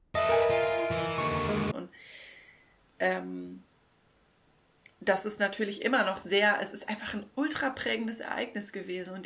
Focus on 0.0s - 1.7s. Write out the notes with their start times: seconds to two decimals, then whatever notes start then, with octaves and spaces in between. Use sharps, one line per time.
0.15 A4 B4 D#5 E5
0.29 A#4 G#5
0.50 F4
0.91 E3
1.18 D#2 D3 C#6
1.49 G#3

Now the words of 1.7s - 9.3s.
Und ähm, das ist natürlich immer noch sehr, es ist einfach ein ultra prägendes Ereignis gewesen und